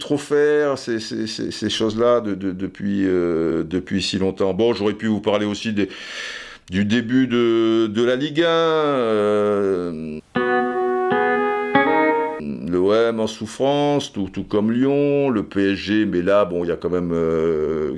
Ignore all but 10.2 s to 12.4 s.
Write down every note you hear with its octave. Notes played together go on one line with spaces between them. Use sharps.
B3 F#4
F#4
B3 G#4
C#4
D#4 A#4